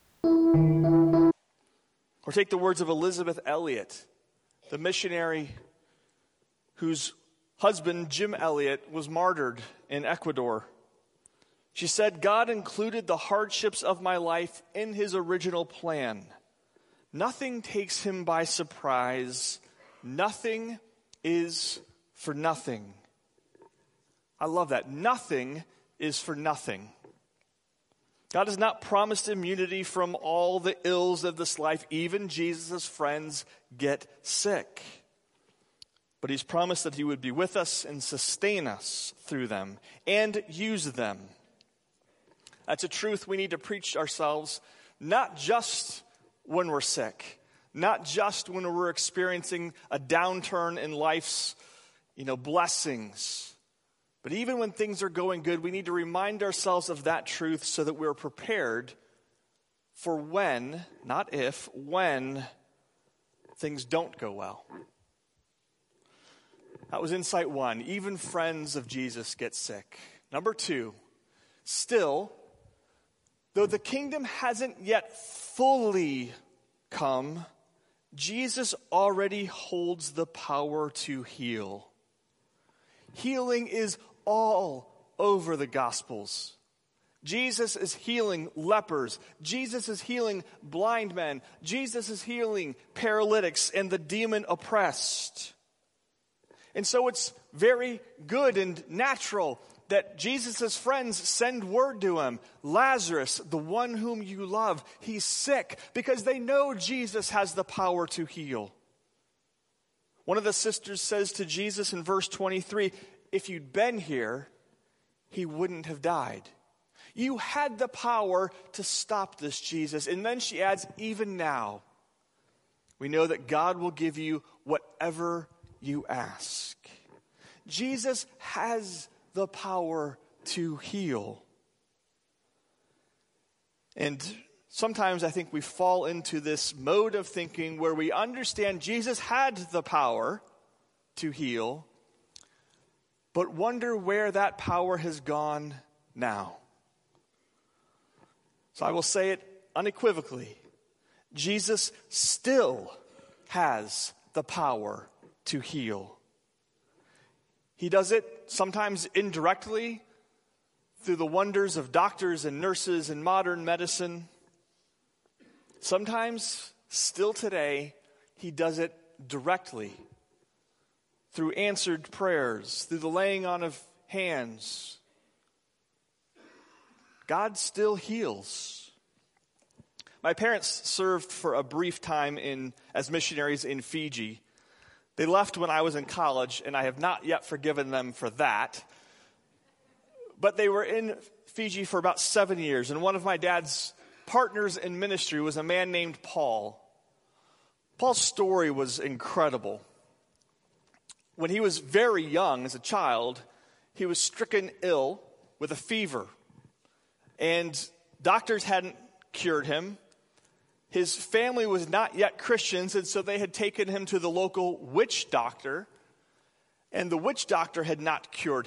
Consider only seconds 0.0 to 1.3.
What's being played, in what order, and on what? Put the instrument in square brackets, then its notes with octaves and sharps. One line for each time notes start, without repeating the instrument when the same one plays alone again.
[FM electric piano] E4
D#3
E4
E4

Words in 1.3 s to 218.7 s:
Or take the words of Elisabeth Elliot, the missionary whose husband, Jim Elliot, was martyred in Ecuador. She said, God included the hardships of my life in his original plan. Nothing takes him by surprise. Nothing is for nothing. I love that. Nothing is for nothing. God has not promised immunity from all the ills of this life. Even Jesus' friends get sick. But He's promised that He would be with us and sustain us through them and use them. That's a truth we need to preach ourselves, not just when we're sick, not just when we're experiencing a downturn in life's, you know, blessings. But even when things are going good, we need to remind ourselves of that truth so that we're prepared for when, not if, when things don't go well. That was insight one. Even friends of Jesus get sick. Number two, still, though the kingdom hasn't yet fully come, Jesus already holds the power to heal. Healing is all over the Gospels. Jesus is healing lepers. Jesus is healing blind men. Jesus is healing paralytics and the demon oppressed. And so it's very good and natural that Jesus' friends send word to him Lazarus, the one whom you love, he's sick, because they know Jesus has the power to heal. One of the sisters says to Jesus in verse 23 If you'd been here, he wouldn't have died. You had the power to stop this, Jesus. And then she adds, Even now, we know that God will give you whatever you ask. Jesus has the power to heal. And sometimes I think we fall into this mode of thinking where we understand Jesus had the power to heal, but wonder where that power has gone now. So I will say it unequivocally Jesus still has the power to heal. He does it sometimes indirectly through the wonders of doctors and nurses and modern medicine. Sometimes, still today, he does it directly through answered prayers, through the laying on of hands. God still heals. My parents served for a brief time in, as missionaries in Fiji. They left when I was in college, and I have not yet forgiven them for that. But they were in Fiji for about seven years, and one of my dad's partners in ministry was a man named Paul. Paul's story was incredible. When he was very young, as a child, he was stricken ill with a fever, and doctors hadn't cured him. His family was not yet Christians, and so they had taken him to the local witch doctor, and the witch doctor had not cured